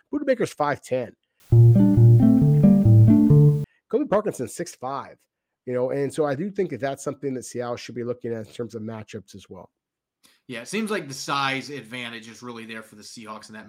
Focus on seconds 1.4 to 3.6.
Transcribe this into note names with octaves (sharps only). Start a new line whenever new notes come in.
A#2
G3 D4
A#2
A3 C4
D3
G3 A#3
A2
A3 D4
D3